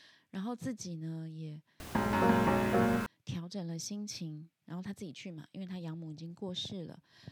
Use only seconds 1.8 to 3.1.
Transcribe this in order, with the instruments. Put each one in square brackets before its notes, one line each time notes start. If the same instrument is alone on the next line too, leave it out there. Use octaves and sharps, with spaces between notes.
[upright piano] B1 [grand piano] G#2
[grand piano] F#2
[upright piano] A#2 F#3 A#3
[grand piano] G#2
[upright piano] B1
A#2 F#3 A#3